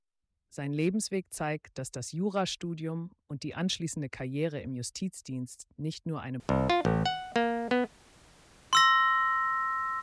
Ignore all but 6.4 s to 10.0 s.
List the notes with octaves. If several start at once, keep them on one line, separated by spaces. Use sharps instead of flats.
C2
F4
A1
F#5
A#3
B3
C6 E6 A#6